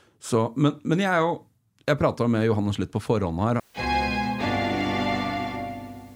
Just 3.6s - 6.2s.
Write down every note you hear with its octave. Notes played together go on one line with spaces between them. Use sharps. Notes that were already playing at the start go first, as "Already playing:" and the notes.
C#2 B2 C5 G#5
G1 C2 B2 D4 F#4 F5